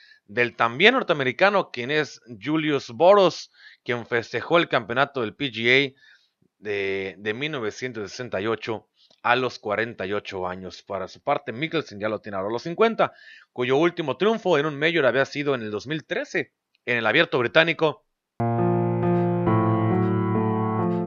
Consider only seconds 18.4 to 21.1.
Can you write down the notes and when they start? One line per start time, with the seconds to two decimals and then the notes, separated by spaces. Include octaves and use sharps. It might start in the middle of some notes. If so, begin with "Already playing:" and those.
Already playing: A#2
18.58 F3
19.03 F3
19.47 A2
19.90 F#3
20.35 A3
20.79 F3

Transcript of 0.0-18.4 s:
del también norteamericano, quien es Julius Boros, quien festejó el campeonato del PGA de, de 1968 a los 48 años. Para su parte, Mickelson ya lo tiene ahora a los 50, cuyo último triunfo en un Major había sido en el 2013 en el Abierto Británico